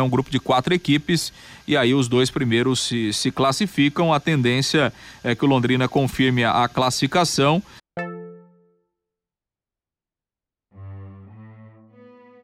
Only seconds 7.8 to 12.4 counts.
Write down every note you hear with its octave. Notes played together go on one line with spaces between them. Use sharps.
F3 A4
G2
A2
B3